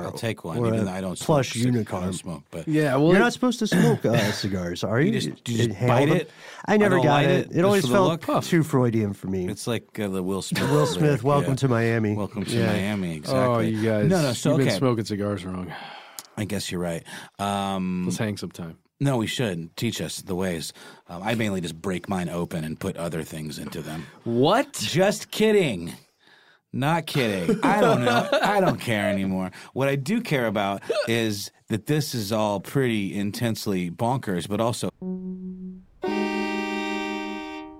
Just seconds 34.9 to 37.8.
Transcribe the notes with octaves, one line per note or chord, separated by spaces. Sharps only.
F#3
G#3 D#4 F#4 G4